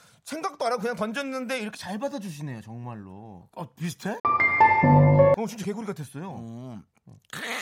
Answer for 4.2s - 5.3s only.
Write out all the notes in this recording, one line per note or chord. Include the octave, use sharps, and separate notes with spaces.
D6
C7
A5
G1
C#5